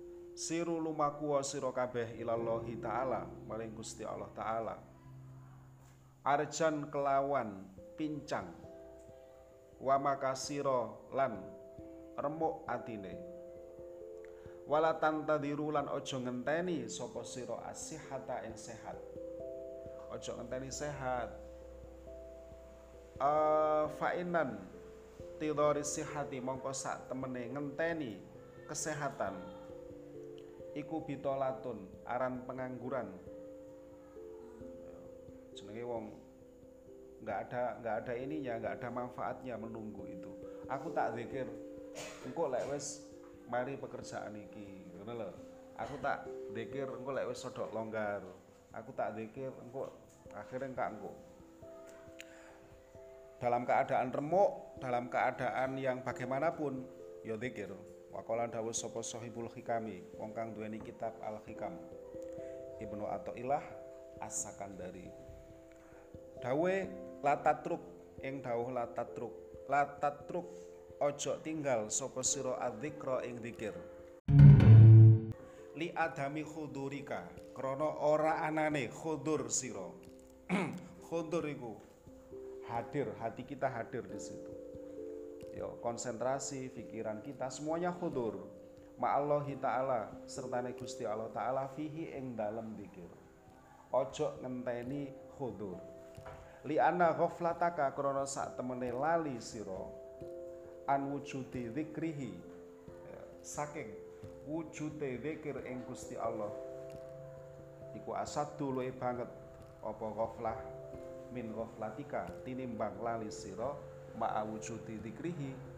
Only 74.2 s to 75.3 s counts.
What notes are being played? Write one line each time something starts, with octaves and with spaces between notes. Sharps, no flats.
C#3
G3
A2
A2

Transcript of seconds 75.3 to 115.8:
Li adami khudurika, krana ora anane khudur sira. khudur iku hadir, hati kita hadir di situ. Yo, konsentrasi pikiran kita semuanya khudur. Ma'allahi ta'ala serta Gusti Allah ta'ala fihi ing dalam dikir. Ojo ngenteni khudur. Li anna ghaflataka krana sak temene lali sira. An wujudi dzikrihi ya, saking wujude zikir ing Gusti Allah. Iku asadu luwe banget. Apa ghaflah? Min ghaflatika tinimbang lali sira ma'a wujudi dzikrihi